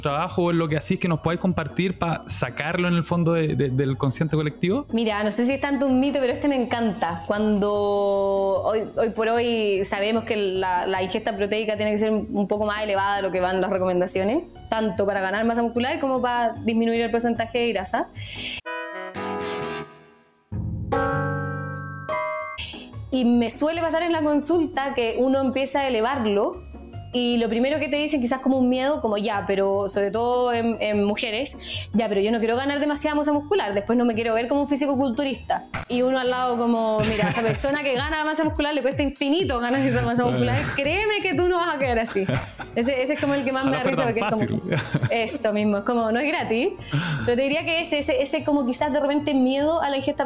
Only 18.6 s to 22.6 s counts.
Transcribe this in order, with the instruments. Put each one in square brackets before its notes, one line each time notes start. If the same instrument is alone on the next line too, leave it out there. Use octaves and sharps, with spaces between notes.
[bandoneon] E4 D#5 [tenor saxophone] B4
[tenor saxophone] F#3
[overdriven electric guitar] G2 [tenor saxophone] B3 [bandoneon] E4 [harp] F#4 G#4
[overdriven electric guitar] F#2 D4
D#2 G4
[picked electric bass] A#1 E2 G#2
[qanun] C#4 [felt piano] A#4 C5 G5 [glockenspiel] C#6 E6 G6
[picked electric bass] G2 D3 [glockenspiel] G6
[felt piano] D#5 B5 [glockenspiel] C#6 D6 C7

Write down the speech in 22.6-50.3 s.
Y me suele pasar en la consulta que uno empieza a elevarlo y lo primero que te dicen quizás como un miedo, como ya, pero sobre todo en, mujeres, ya, pero yo no quiero ganar demasiada masa muscular, después no me quiero ver como un físico culturista. Y uno al lado como, mira, esa persona que gana masa muscular le cuesta infinito ganar esa masa muscular, créeme que tú no vas a quedar así. Ese, ese es como el que más me da risa porque es como, eso mismo, es como, no es gratis, pero te diría que ese, ese, ese como quizás de repente miedo a la ingesta